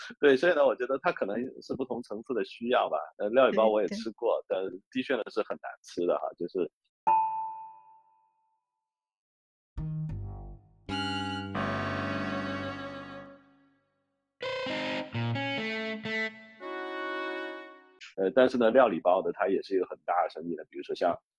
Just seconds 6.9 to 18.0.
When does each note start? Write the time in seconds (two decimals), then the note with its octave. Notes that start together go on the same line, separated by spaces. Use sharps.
7.07 A5 B5
9.77 D#3
10.09 G1
10.89 G2 C#4 F6 F#6
11.55 G1 A3 C#4 F#4 C#5
14.43 B4 C5
14.66 C4 D#4
15.15 A#2
15.35 C#4
15.58 A3
16.05 A3
16.61 C#4 D#4 E4 F#4